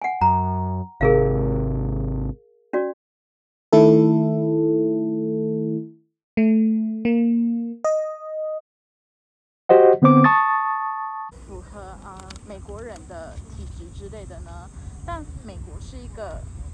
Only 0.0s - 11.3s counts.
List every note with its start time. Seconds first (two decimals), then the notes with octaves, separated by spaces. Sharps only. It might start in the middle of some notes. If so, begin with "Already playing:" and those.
0.02 F#5 G#5
0.21 F#2 A#5
1.01 G#1 C3 G#4 A#4 F5
2.73 C#4 F#4 D5
3.73 D#3 A3 E4 A4
6.37 A3
7.05 A#3
7.84 D#5
9.69 F#4 G4 C5 D#5 F#5
10.02 D3 B3 C4 C5 D6
10.24 A5 C#6 D#6 A6